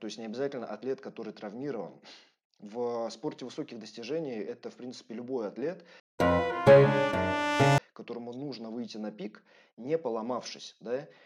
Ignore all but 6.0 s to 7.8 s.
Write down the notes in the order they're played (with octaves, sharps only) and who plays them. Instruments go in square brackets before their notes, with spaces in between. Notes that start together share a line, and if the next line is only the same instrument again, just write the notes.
[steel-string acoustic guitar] F2 [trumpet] B4
[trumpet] F4
[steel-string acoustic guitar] C#3 G#3 C#4
[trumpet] D4
[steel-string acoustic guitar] F#2 [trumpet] D4
[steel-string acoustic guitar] C#3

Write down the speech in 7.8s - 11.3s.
которому нужно выйти на пик, не поломавшись. Да?